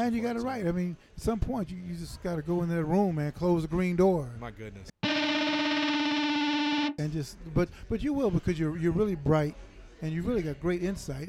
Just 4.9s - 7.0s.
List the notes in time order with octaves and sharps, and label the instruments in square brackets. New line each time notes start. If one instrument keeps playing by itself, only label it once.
[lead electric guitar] D4 D#4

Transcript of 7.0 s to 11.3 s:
and just. But but you will because you're you're really bright and you really got great insight.